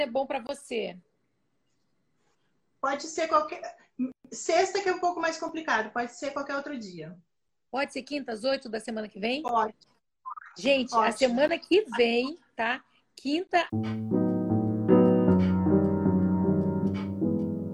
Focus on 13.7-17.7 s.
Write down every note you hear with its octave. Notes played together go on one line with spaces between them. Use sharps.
A2
F#3 B3 D#4
A2
F#3 B3 D#4
F#2
D#3 G3
F#2
D#3 G3
G2
E3 G#3 B3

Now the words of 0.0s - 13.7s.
é bom para você? Pode ser qualquer. Sexta que é um pouco mais complicado, pode ser qualquer outro dia. Pode ser quinta às oito da semana que vem? Pode. Gente, Ótimo. a semana que vem, tá? Quinta